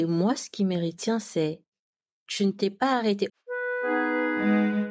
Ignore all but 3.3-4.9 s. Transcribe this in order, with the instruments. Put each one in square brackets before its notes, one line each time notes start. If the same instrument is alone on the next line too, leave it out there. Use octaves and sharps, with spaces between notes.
[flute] B4
[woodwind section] B3 D#4 G#4
[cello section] G#3